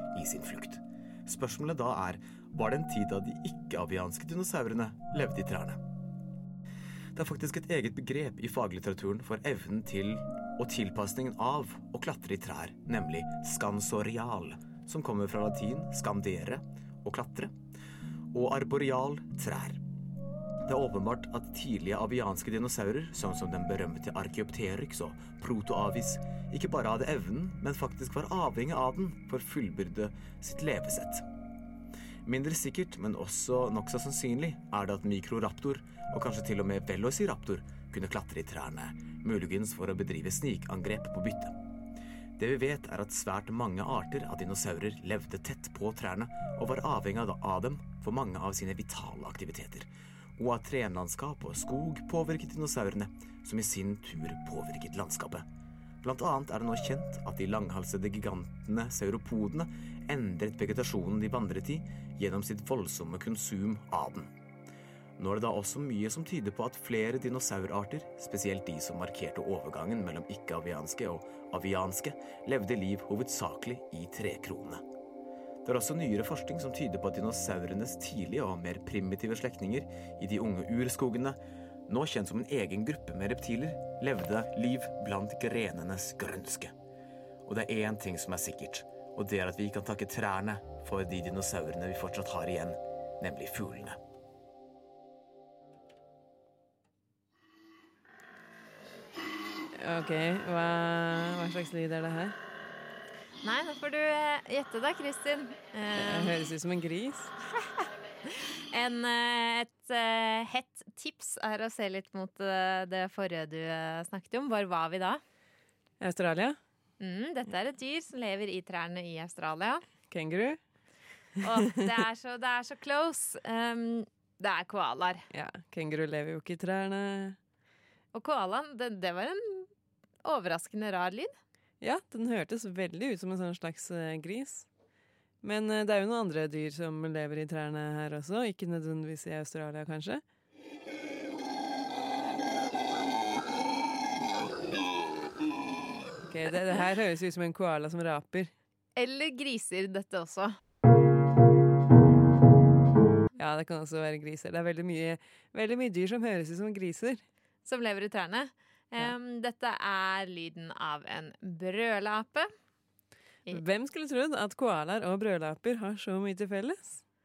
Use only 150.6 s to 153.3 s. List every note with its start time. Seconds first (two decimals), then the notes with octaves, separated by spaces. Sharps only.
150.84 C#3 F3 A#3
151.37 C#3 F3 A#3
151.89 F#1 E2 C#3 E3
152.42 F#1 E2 C#3 E3
152.95 G#2 E3 A3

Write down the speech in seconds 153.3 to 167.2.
Ja, det kan også være griser. Det er veldig mye, veldig mye dyr som høres ut som griser. Som lever i trærne. Um, ja. Dette er lyden av en brølape. Hvem skulle trodd at koalaer og brødlaper har så mye til felles?